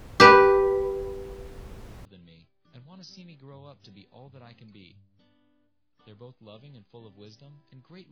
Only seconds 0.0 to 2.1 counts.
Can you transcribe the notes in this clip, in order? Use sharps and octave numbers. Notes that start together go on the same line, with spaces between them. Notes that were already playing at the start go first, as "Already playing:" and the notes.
G4 B4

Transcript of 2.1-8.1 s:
than me and want to see me grow up to be all that I can be. They're both loving and full of wisdom and great